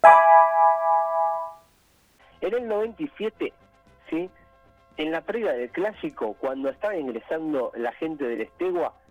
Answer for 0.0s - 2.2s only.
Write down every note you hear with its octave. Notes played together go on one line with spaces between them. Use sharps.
E5 G#5 B5 D6